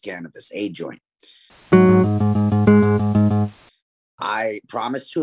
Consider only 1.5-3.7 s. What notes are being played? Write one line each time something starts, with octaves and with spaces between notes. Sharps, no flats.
G#2 F#3
G#2
G#2
G#2
G#2
G#2
G#2 G#3
G#2
G#2
G#2
G#2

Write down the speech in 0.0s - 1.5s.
cannabis, a joint.